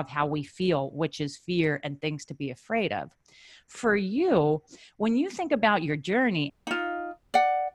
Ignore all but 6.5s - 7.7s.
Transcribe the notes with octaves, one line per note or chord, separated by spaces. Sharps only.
D#4 F4
D5 F#5